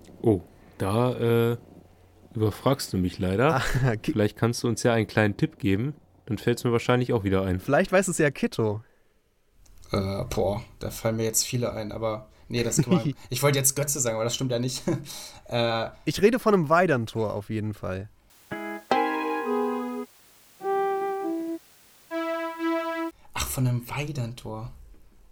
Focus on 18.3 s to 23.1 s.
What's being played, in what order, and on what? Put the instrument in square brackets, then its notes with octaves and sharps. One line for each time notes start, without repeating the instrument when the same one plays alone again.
[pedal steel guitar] G#3 E4 G#4
[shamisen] C4 [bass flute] D#4 [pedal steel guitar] G4 C5 B5 [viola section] A#4 G#5
[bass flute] B3 [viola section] G#4
[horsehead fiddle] G4
E4
[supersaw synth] E4
E4